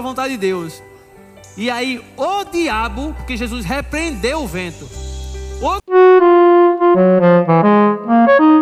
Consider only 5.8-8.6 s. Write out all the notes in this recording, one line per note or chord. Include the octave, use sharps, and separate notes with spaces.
F#4
F4
F4
F#3
F3
E3
G#3
A#3
C#5
D#4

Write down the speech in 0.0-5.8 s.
vontade de Deus. E aí o diabo, porque Jesus repreendeu o vento. O